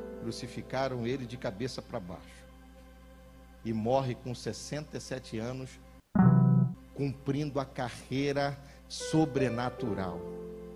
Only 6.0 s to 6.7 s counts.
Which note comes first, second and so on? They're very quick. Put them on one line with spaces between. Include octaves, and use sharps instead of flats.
G#3 F#3 C3 E3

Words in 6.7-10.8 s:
cumprindo a carreira sobrenatural.